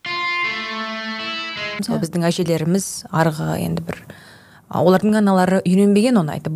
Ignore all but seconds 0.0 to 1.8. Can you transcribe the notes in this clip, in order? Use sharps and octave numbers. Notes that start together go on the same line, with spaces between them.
F4
A3
E4
G#3